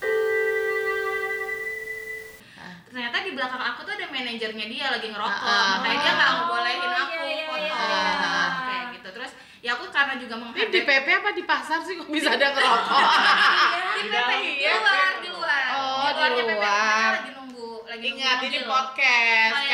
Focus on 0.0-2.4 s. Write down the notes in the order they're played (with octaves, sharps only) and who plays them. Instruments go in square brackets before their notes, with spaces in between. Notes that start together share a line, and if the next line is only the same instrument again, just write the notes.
[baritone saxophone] G4 [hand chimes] A4 C5 A#6 [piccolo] B6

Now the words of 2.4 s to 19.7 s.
Ah. ternyata di belakang aku tuh ada manajernya dia lagi ngerokok. Ah, ah, makanya dia nggak Oh, aku iya, iya, foto. iya. kayak gitu. Terus ya aku karena juga Ini di PP apa di pasar sih kok bisa ada ngerokok? di Di PP di luar di luar. Oh, di luarnya PP lagi lagi Ingat ini mobil. podcast Oh, iya.